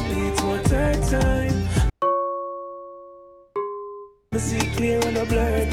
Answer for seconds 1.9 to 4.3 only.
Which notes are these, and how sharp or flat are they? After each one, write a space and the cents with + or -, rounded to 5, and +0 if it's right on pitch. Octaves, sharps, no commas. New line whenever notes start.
F4 +0 C#5 +0 C#6 +0
G#4 -35 C6 -15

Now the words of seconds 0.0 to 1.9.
lead third time.